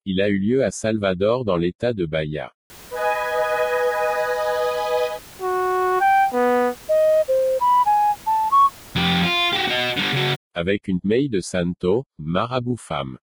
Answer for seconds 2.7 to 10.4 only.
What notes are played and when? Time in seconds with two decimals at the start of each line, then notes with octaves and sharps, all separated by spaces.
2.90 B4 D#5 G#5
5.41 F#4
6.00 G5
6.33 B3
6.89 D#5
7.28 C5
7.60 B5
7.86 G#5
8.27 A5
8.51 C#6
8.96 F2 G4
9.23 F4
9.53 F#4 G4
9.68 F#4 D#5
9.97 D3 G3
10.13 C#3 F#4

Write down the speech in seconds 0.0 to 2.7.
Il a eu lieu à Salvador dans l'état de Bahia.